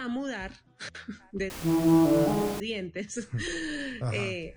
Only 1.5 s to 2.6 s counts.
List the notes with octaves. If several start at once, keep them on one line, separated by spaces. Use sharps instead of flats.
E3
E3
D3
G#3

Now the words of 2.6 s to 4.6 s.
dientes, eh,